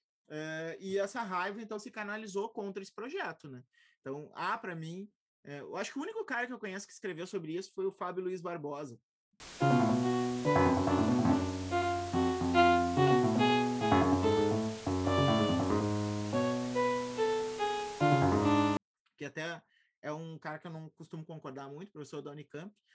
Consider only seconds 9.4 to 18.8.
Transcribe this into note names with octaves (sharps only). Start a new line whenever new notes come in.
C#3 F4
B2
A2
B2
F#4
D3 B4
F#2
F2
F#2
F#2 D4
A2
B2
A2
F2
F#2 D4
F4
F2 F#4
F2
F4
C#3 F#4
B2
A2
B2 G#4
A2 G#4
F#2
F#2
F#2
G#2 A4
G#2
A2
F#2
F#2 D5
C#3
A2
G#2
F2
F#2
G#2
G#2
B2 C#5
B4
A4
G#4
D3 F4
C#3
F#2
G#2
D4